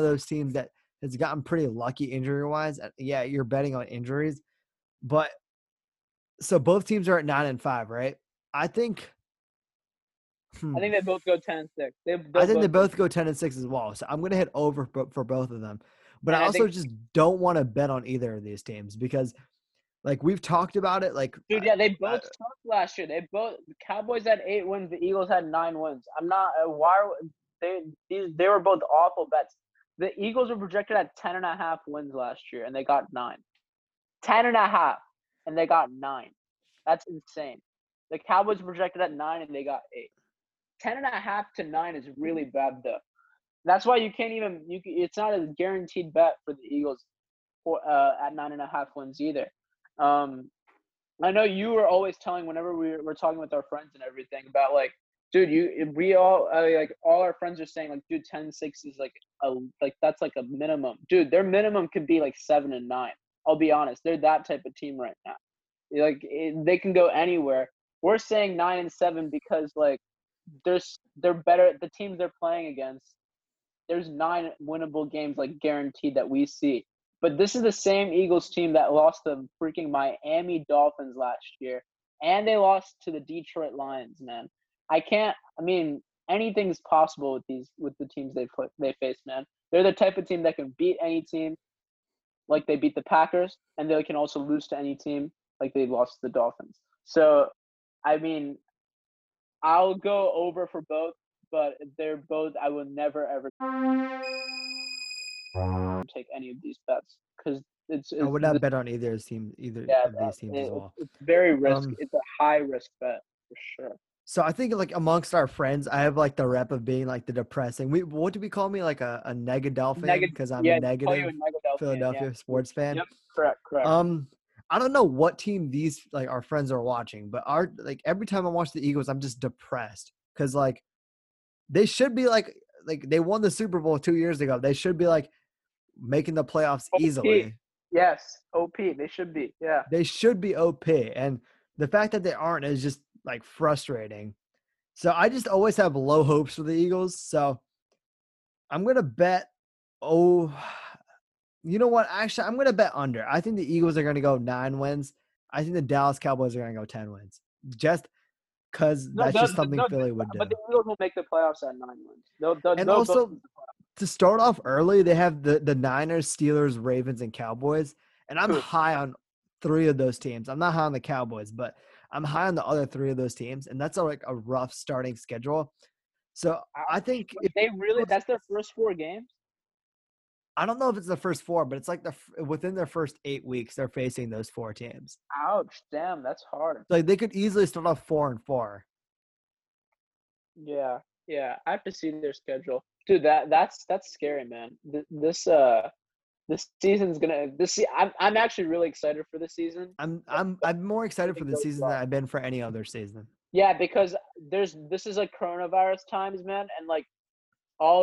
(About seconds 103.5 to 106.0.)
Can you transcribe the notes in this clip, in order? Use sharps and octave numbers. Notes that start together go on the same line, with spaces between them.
C4
D#7
F#2